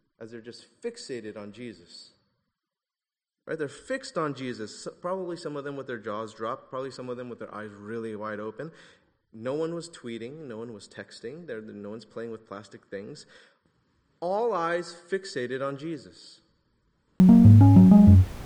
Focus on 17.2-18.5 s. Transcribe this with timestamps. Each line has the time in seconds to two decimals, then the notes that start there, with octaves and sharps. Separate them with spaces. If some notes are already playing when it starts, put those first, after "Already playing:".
Already playing: F#3
17.29 A#3
17.45 G#2
17.61 C#4
17.76 F#3
17.91 G#3
18.07 F#2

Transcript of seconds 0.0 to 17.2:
as they're just fixated on Jesus. Right? They're fixed on Jesus. Probably some of them with their jaws dropped, probably some of them with their eyes really wide open. No one was tweeting, no one was texting, no one's playing with plastic things. All eyes fixated on Jesus.